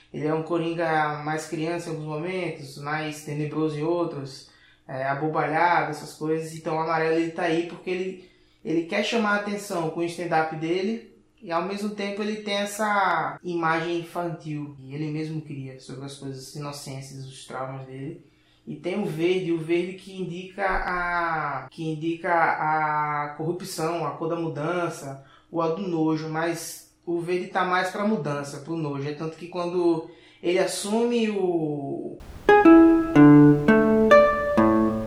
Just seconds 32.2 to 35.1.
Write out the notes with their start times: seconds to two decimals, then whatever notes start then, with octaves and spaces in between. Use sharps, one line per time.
32.49 G#4
32.65 E4
33.16 D3
33.68 A3
34.11 D5
34.57 A2